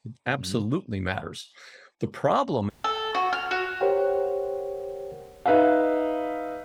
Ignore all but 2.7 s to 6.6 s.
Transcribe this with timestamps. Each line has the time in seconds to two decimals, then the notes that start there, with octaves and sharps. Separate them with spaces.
2.84 A4
3.15 F#4
3.33 F6
3.51 F#4
3.81 G4 A#4 C5 C#5 F#5 G5
5.46 D#4 B4 E5 F5